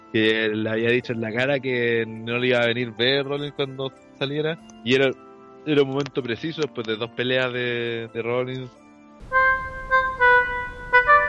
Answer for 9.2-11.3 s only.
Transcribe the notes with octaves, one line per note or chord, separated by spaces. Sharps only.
C5
C5
B4
B4
D5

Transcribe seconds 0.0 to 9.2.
le había dicho en la cara que no le iba a venir ver Rollins cuando saliera, y era, era un momento preciso después de dos peleas de, de Rollins,